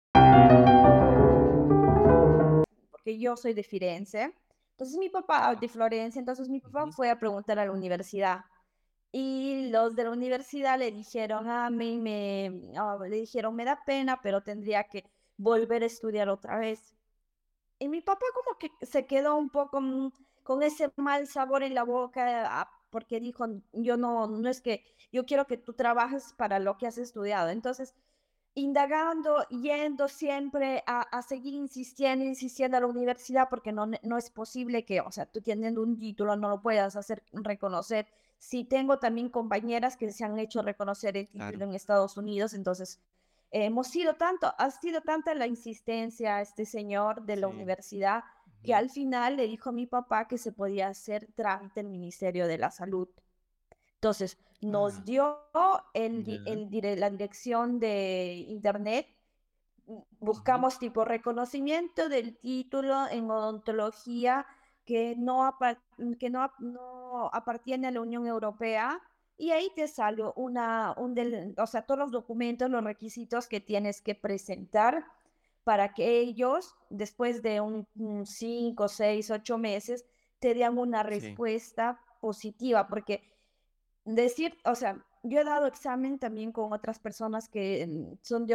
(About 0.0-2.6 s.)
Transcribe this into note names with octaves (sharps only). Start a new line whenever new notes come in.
C2 G5
B2 F5
B2 D#5
B2 G5
C2 D5
C2 C5
B4
G#4
D2 B4
D3
D3
D3 G4
G4
D2
G#4
D2 B4
D#3
D#3